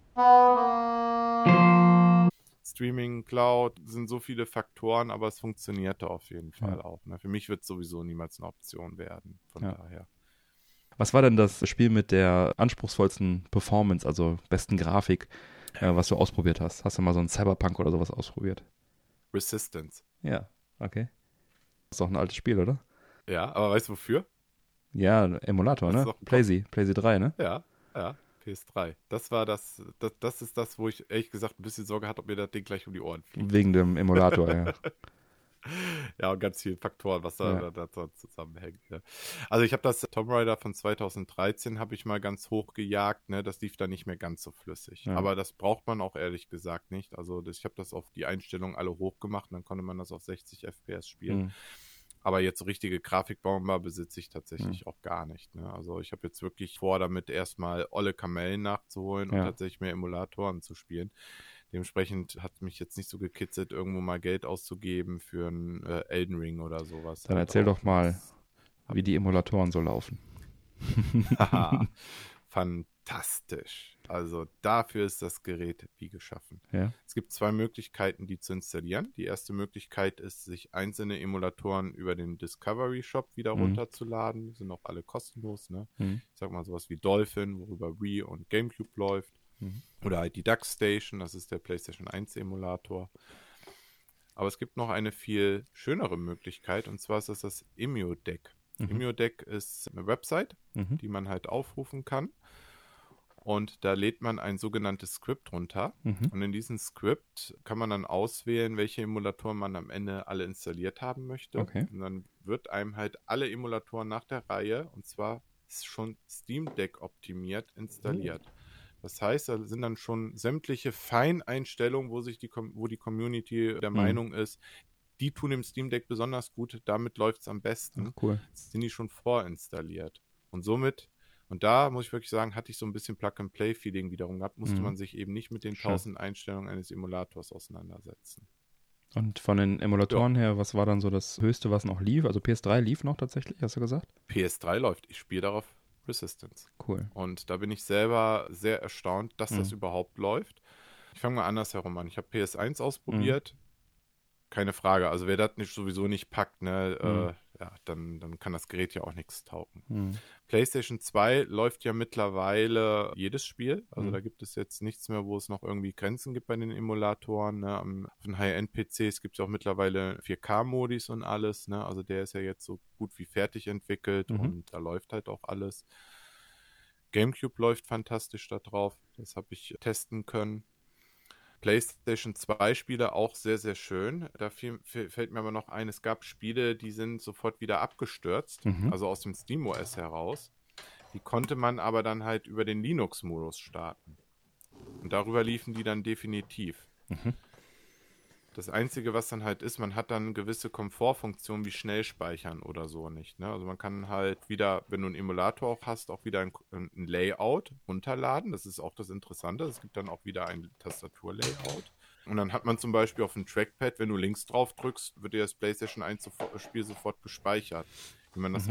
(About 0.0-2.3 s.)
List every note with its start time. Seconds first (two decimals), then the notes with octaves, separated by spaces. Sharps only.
0.17 B3
0.55 A#3
1.46 F3 C5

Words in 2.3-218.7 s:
Streaming, Cloud sind so viele Faktoren, aber es funktionierte auf jeden Fall Ja. auch. Ne? Für mich wird es sowieso niemals eine Option werden. Von Ja. daher. Was war denn das Spiel mit der anspruchsvollsten Performance, also besten Grafik, äh, was du ausprobiert hast? Hast du mal so ein Cyberpunk oder sowas ausprobiert? Resistance. Ja. Okay. Ist doch ein altes Spiel, oder? Ja, aber weißt du wofür? Ja, Emulator, Das ne? Playsee, Playsee 3, ne? Ja, ja, PS3. Das war das, das, das ist das, wo ich ehrlich gesagt ein bisschen Sorge hatte, ob mir das Ding gleich um die Ohren fliegt. Wegen dem Emulator, ja. Ja, und ganz viele Faktoren, was da, Ja. da, da zusammenhängt. Ne? Also ich habe das Tomb Raider von 2013 habe ich mal ganz hoch gejagt, ne? Das lief da nicht mehr ganz so flüssig. Ja. Aber das braucht man auch ehrlich gesagt nicht. Also das, ich habe das auf die Einstellungen alle hoch gemacht und dann konnte man das auf 60 FPS spielen. Mhm. Aber jetzt so richtige Grafikbomber besitze ich tatsächlich auch gar nicht. Ne? Also ich habe jetzt wirklich vor, damit erstmal olle Kamellen nachzuholen und Ja. tatsächlich mehr Emulatoren zu spielen. Dementsprechend hat mich jetzt nicht so gekitzelt, irgendwo mal Geld auszugeben für einen äh, Elden Ring oder sowas. Dann Halt erzähl auch. doch mal, wie die Emulatoren so laufen. Fantastisch. Also dafür ist das Gerät wie geschaffen. Ja. Es gibt zwei Möglichkeiten, die zu installieren. Die erste Möglichkeit ist, sich einzelne Emulatoren über den Discovery Shop wieder Mhm. runterzuladen. Die sind auch alle kostenlos. Ne? Mhm. Ich sag mal sowas wie Dolphin, worüber Wii und GameCube läuft. Mhm. Oder halt die Duck Station, das ist der PlayStation 1 Emulator. Aber es gibt noch eine viel schönere Möglichkeit und zwar ist das das EmuDeck. Mhm. EmuDeck ist eine Website, Mhm. die man halt aufrufen kann. Und da lädt man ein sogenanntes Skript runter. Mhm. Und in diesem Skript kann man dann auswählen, welche Emulatoren man am Ende alle installiert haben möchte. Okay. Und dann wird einem halt alle Emulatoren nach der Reihe, und zwar schon Steam Deck optimiert, installiert. Oh. Das heißt, da sind dann schon sämtliche Feineinstellungen, wo sich die, wo die Community der Mhm. Meinung ist, die tun dem Steam Deck besonders gut, damit läuft es am besten Ach, cool. sind die schon vorinstalliert. Und somit, und da muss ich wirklich sagen, hatte ich so ein bisschen Plug-and-Play-Feeling wiederum gehabt, musste Mhm. man sich eben nicht mit den Schön. tausend Einstellungen eines Emulators auseinandersetzen. Und von den Emulatoren her, was war dann so das Höchste, was noch lief? Also PS3 lief noch tatsächlich, hast du gesagt? PS3 läuft, ich spiele darauf Resistance. Cool. Und da bin ich selber sehr erstaunt, dass das Mhm. überhaupt läuft. Ich fange mal andersherum an. Ich habe PS1 ausprobiert. Keine Frage. Also wer das nicht sowieso nicht packt, ne, Mhm. äh, ja, dann, dann kann das Gerät ja auch nichts taugen. Mhm. PlayStation 2 läuft ja mittlerweile jedes Spiel. Also Mhm. da gibt es jetzt nichts mehr, wo es noch irgendwie Grenzen gibt bei den Emulatoren. Ne? Am, auf den High-End-PCs gibt es auch mittlerweile 4K-Modis und alles. Ne? Also der ist ja jetzt so gut wie fertig entwickelt Mhm. und da läuft halt auch alles. GameCube läuft fantastisch da drauf. Das habe ich testen können. PlayStation 2 Spiele auch sehr, sehr schön. Da fiel, fällt mir aber noch ein, es gab Spiele, die sind sofort wieder abgestürzt, Mhm. also aus dem SteamOS heraus. Die konnte man aber dann halt über den Linux-Modus starten. Und darüber liefen die dann definitiv. Mhm. Das Einzige, was dann halt ist, man hat dann gewisse Komfortfunktionen wie Schnellspeichern oder so nicht. Ne? Also man kann halt wieder, wenn du einen Emulator auch hast, auch wieder ein, ein Layout runterladen. Das ist auch das Interessante. Es gibt dann auch wieder ein Tastatur-Layout. Und dann hat man zum Beispiel auf dem Trackpad, wenn du links drauf drückst, wird dir das PlayStation 1 sofort, Spiel sofort gespeichert. Wie man das Mhm.